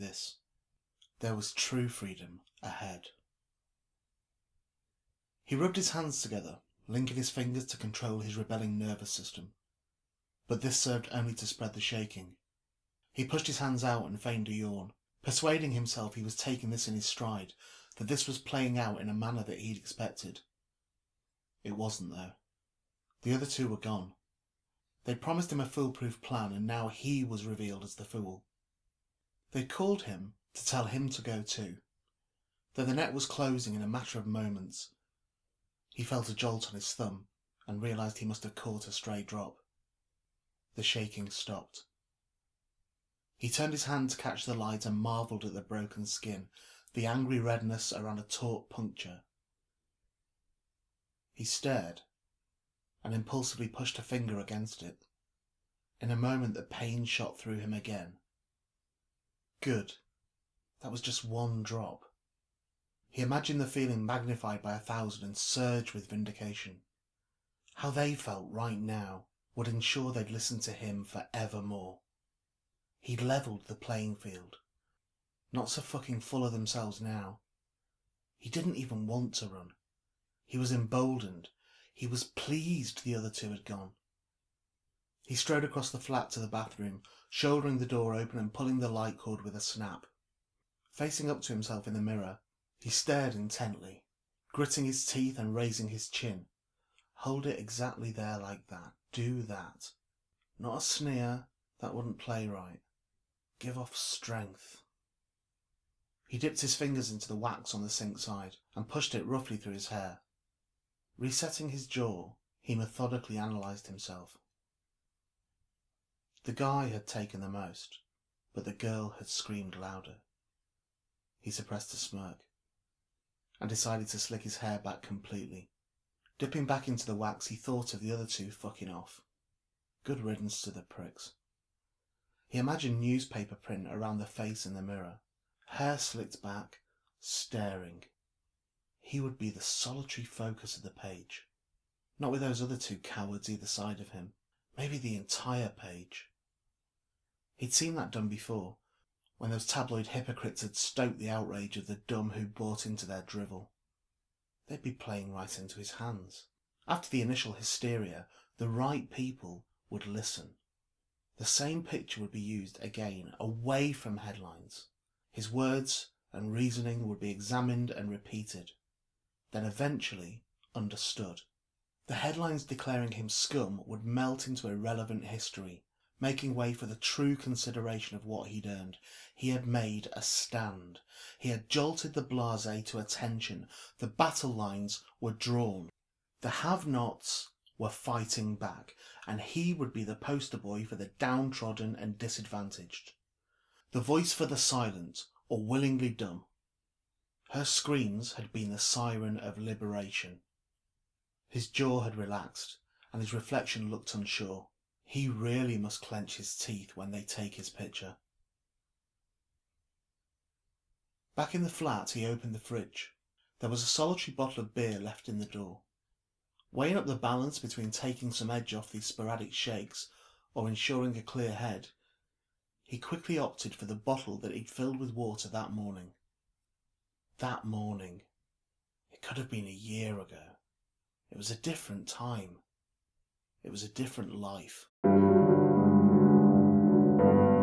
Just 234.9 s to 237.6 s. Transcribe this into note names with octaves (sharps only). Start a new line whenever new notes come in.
G2 G3
F#3
D3 F#3
G3
G2 G#3
G3
D3 F#3
G#3
G3
G2 G#3
D3 F#3
G2 B3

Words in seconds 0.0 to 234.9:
this? There was true freedom ahead. He rubbed his hands together, linking his fingers to control his rebelling nervous system. But this served only to spread the shaking. He pushed his hands out and feigned a yawn, persuading himself he was taking this in his stride, that this was playing out in a manner that he'd expected. It wasn't, though. The other two were gone. They'd promised him a foolproof plan, and now he was revealed as the fool. They'd called him to tell him to go too. Though the net was closing in a matter of moments, he felt a jolt on his thumb and realised he must have caught a stray drop. The shaking stopped. He turned his hand to catch the light and marvelled at the broken skin, the angry redness around a taut puncture. He stared and impulsively pushed a finger against it. In a moment, the pain shot through him again. Good. That was just one drop. He imagined the feeling magnified by a thousand and surged with vindication. How they felt right now would ensure they'd listen to him for evermore. He'd levelled the playing field. Not so fucking full of themselves now. He didn't even want to run. He was emboldened. He was pleased the other two had gone. He strode across the flat to the bathroom, shouldering the door open and pulling the light cord with a snap. Facing up to himself in the mirror, he stared intently, gritting his teeth and raising his chin. Hold it exactly there like that. Do that. Not a sneer, that wouldn't play right. Give off strength. He dipped his fingers into the wax on the sink side and pushed it roughly through his hair. Resetting his jaw, he methodically analysed himself. The guy had taken the most, but the girl had screamed louder. He suppressed a smirk and decided to slick his hair back completely. Dipping back into the wax, he thought of the other two fucking off. Good riddance to the pricks. He imagined newspaper print around the face in the mirror, hair slicked back, staring. He would be the solitary focus of the page. Not with those other two cowards either side of him. Maybe the entire page. He'd seen that done before, when those tabloid hypocrites had stoked the outrage of the dumb who bought into their drivel. They'd be playing right into his hands. After the initial hysteria, the right people would listen. The same picture would be used again, away from headlines. His words and reasoning would be examined and repeated, then eventually understood. The headlines declaring him scum would melt into irrelevant history, making way for the true consideration of what he'd earned. He had made a stand. He had jolted the blase to attention. The battle lines were drawn. The have-nots were fighting back, and he would be the poster boy for the downtrodden and disadvantaged. The voice for the silent, or willingly dumb. Her screams had been the siren of liberation. His jaw had relaxed, and his reflection looked unsure. He really must clench his teeth when they take his picture. Back in the flat, he opened the fridge. There was a solitary bottle of beer left in the door. Weighing up the balance between taking some edge off these sporadic shakes or ensuring a clear head, he quickly opted for the bottle that he'd filled with water that morning. That morning. It could have been a year ago. It was a different time. It was a different life.